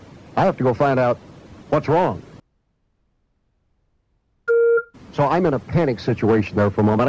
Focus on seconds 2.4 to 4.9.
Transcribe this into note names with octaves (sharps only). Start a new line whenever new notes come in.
A#4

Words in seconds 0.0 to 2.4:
I have to go find out what's wrong.